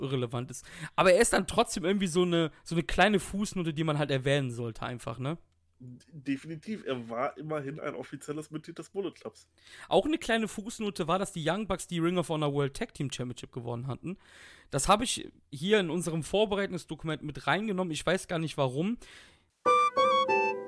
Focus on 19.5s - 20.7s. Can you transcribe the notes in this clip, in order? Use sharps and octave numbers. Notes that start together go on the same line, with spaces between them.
B4 D6
C5 C#6
D6
C#6
G4 A5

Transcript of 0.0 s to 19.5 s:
irrelevant ist. Aber er ist dann trotzdem irgendwie so eine, so eine kleine Fußnote, die man halt erwähnen sollte, einfach, ne? Definitiv, er war immerhin ein offizielles Mitglied des Bullet Clubs. Auch eine kleine Fußnote war, dass die Young Bucks die Ring of Honor World Tag Team Championship gewonnen hatten. Das habe ich hier in unserem Vorbereitungsdokument mit reingenommen. Ich weiß gar nicht warum.